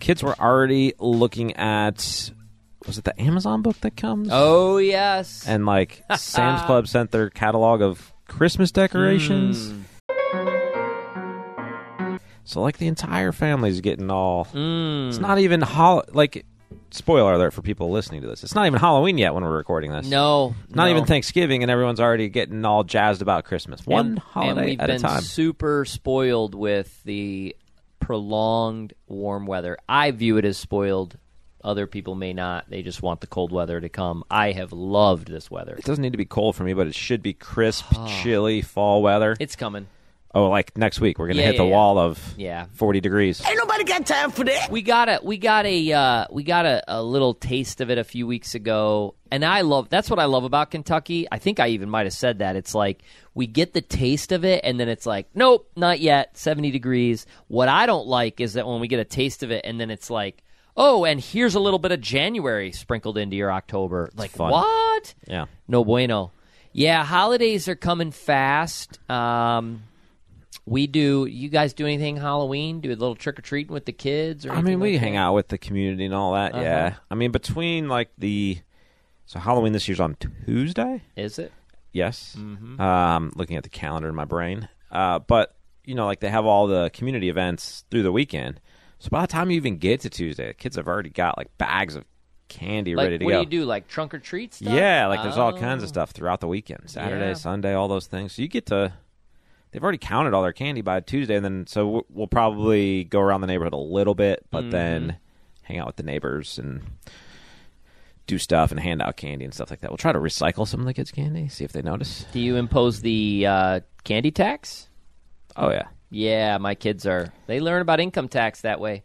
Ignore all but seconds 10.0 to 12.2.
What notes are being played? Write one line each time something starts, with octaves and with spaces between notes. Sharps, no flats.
C5
C#5
F#3
C5
A#2 A#4
F#3
A#2
F#3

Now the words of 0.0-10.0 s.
Kids were already looking at. Was it the Amazon book that comes? Oh, yes. And like Sam's Club sent their catalog of Christmas decorations.